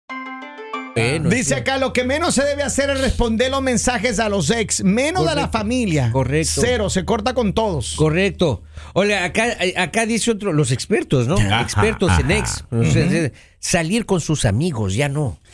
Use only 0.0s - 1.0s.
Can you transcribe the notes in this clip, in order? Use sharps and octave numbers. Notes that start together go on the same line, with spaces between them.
C4 C6
C4
D4
A4
C4 D6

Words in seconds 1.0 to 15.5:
bueno. Dice acá, lo que menos se debe hacer es responder los mensajes a los ex, menos a la Correcto. familia. Correcto. Cero, se corta con todos. Correcto. Oiga, acá, acá dice otro, los expertos, ¿no? Ajá, expertos en ex. O sea, Salir con sus amigos, ya no.